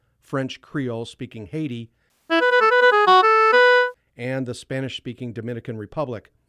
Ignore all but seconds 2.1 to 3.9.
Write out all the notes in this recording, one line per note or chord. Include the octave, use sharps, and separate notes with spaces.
E4
B4
B4
A4
B4
B4
G#4
F#4
A4
B4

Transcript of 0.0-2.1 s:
French Creole speaking Haiti